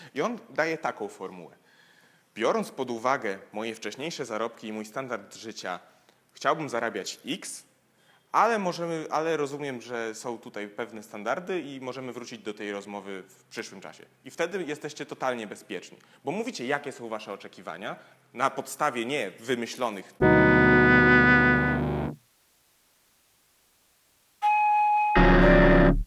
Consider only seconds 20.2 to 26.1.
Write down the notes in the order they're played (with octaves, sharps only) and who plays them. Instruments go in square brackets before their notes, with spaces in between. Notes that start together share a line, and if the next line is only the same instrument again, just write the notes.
[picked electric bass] D2 B2 [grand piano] F#3 D#4 [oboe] B3
[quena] G#5
[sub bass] D1 [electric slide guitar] C#3 F3 F#3
[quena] D5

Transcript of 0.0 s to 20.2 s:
i on daje taką formułę. Biorąc pod uwagę moje wcześniejsze zarobki i mój standard życia, chciałbym zarabiać X, ale, możemy, ale rozumiem, że są tutaj pewne standardy i możemy wrócić do tej rozmowy w przyszłym czasie. I wtedy jesteście totalnie bezpieczni, bo mówicie, jakie są wasze oczekiwania na podstawie nie wymyślonych